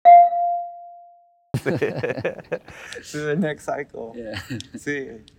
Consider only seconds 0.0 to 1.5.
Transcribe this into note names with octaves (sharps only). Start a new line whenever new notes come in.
F5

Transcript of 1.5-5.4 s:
to the next cycle. Yeah. See,